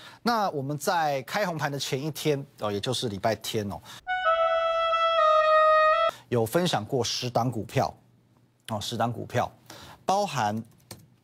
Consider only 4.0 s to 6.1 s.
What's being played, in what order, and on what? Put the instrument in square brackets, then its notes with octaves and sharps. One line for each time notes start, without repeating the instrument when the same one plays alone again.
[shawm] F#5
E5
E5
D#5
D#5
E5